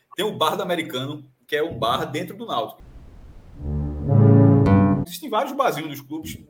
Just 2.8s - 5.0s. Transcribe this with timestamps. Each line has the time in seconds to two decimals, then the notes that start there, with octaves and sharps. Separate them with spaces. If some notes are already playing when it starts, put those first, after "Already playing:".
3.59 D2
4.06 A2 C#3 E3 G3
4.66 B1 G2 C#3